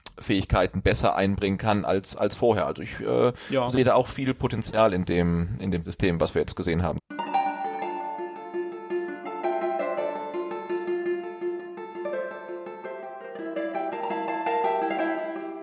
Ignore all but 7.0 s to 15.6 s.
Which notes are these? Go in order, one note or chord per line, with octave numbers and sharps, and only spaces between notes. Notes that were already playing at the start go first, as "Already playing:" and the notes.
D4
A#5
D4 A5
G5 A#5
D4
A4
G5
F4 F5 A5
D4
F4
A4
F4
A4
F4
D4
A4 F5 A5
F4 E5 G5
F4 E5 G5
D4 C5 E5
A4 D5
A4
F4
A4
F4
F4
F4
A4
F4
F4
A4
F4
D5
A4 C5 E5
A4
F4
A4
G4 C5 E5
G4
A#4 C5
D5
E4
E5
E4 D5 F5
G4 E5 G5
A#4 F5 A5
A#5
E4 F5 A5
E4 F5 A5
A#4 F5 A5
G4 E5 G5
E4 G5
F5
E4 E5 G5
E4
G4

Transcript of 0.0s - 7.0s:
Fähigkeiten besser einbringen kann als als vorher. Also ich äh, ja. sehe da auch viel Potenzial in dem in dem System, was wir jetzt gesehen haben